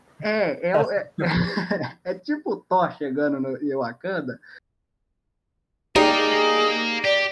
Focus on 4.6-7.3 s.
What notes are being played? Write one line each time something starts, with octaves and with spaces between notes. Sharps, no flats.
D#4 G4 G#4 A#4 D5 F5
G#4
G4 D5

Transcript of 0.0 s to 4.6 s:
É, é, é, é tipo o Thor chegando no Wakanda,